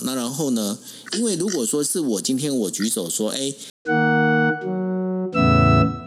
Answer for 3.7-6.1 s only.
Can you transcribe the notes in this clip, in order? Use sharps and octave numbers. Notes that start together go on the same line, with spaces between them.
D#3 A#3 F#5
F#3
E2 A2 C#3 B3 E5 E6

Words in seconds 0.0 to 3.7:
那然后呢，因为如果说是我今天我举手说，哎，